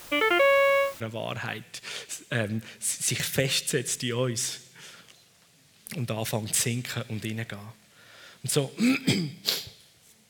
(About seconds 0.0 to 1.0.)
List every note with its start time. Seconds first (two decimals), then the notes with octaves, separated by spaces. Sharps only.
0.12 D4
0.21 A4
0.30 F4
0.40 C#5